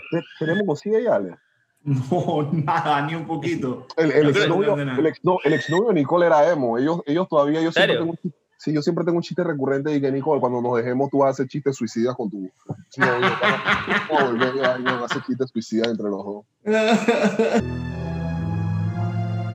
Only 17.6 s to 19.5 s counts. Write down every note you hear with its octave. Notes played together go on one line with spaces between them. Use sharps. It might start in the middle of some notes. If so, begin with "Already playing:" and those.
Already playing: E2 B2 A5
E2 C3 E3 G#5
G#2 E3
A2 F3 F5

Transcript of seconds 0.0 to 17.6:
¿Te- ¿Tenemos consigue ya? Ale? No, nada, ni un poquito. El, el exnovio, no, no, no. el, ex, no, el exnovio de Nicole era emo. Ellos, ellos todavía, yo siempre tengo un chiste, sí, yo siempre tengo un chiste recurrente de que Nicole, cuando nos dejemos, tú vas a hacer chistes suicidas con tu novio. Hacer chistes suicidas entre los dos.